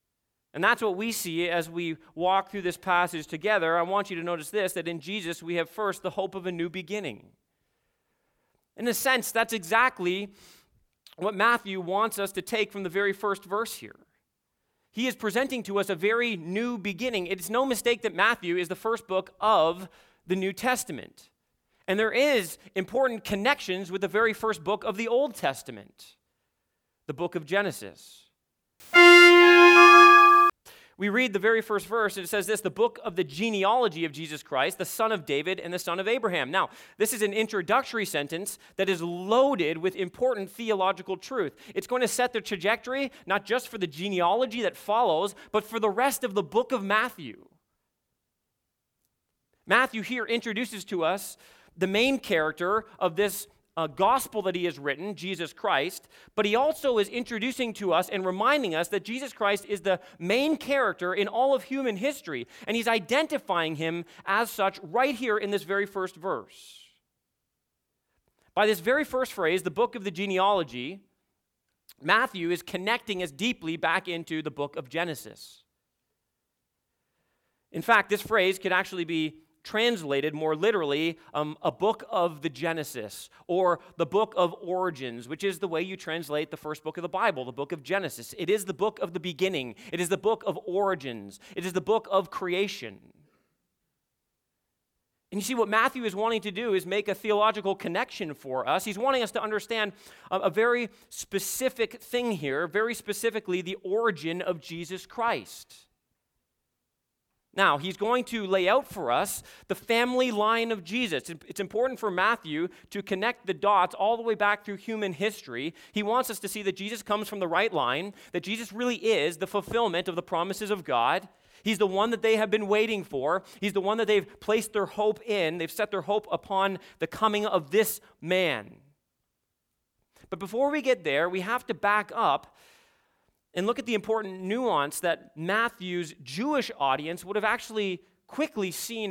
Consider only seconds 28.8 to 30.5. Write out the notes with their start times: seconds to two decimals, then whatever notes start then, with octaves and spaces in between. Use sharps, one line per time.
28.95 F4 F5
29.44 G#5
29.76 D6